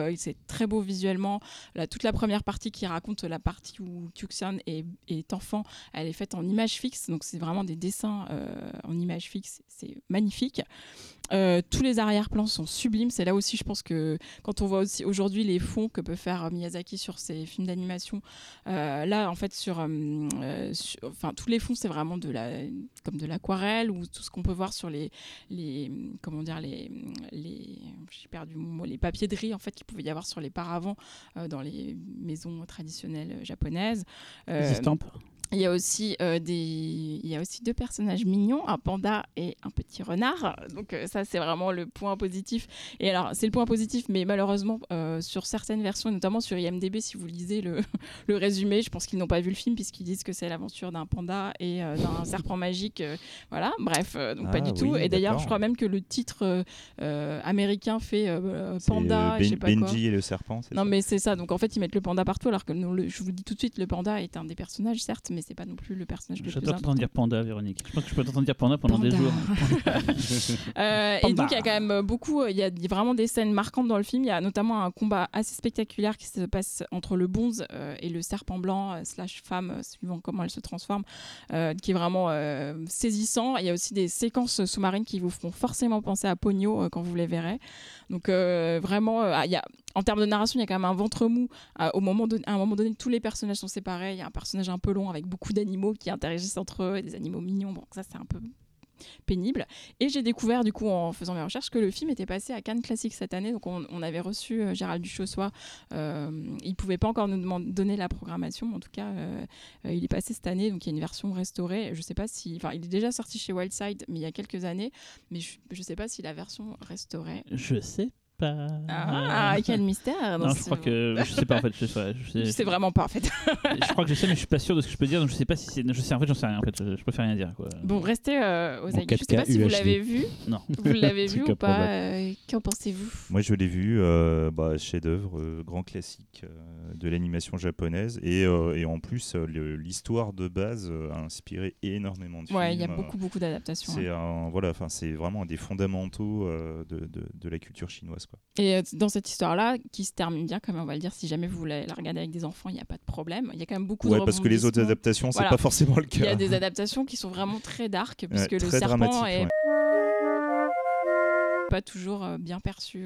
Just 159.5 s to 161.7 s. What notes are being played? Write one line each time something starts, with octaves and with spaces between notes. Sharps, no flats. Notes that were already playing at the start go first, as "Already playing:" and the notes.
Already playing: D#5
D4
G#4
D4
C5 F5
F5
C5
F5
F4 D#5
C5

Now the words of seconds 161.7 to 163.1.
pas toujours euh, bien perçu.